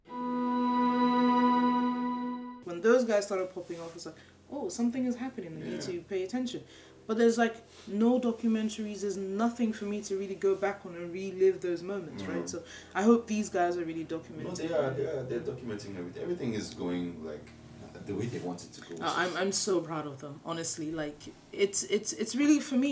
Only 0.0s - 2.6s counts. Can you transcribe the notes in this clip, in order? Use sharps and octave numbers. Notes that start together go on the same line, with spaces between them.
B3 B5